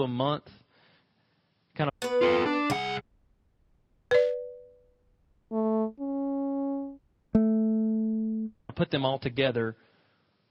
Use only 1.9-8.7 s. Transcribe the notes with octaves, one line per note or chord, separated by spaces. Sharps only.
B3 B4
F4 A4
D4
C2 G#4 F#5
B4 D5
A3
C#4
A3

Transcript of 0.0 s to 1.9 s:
a month, kind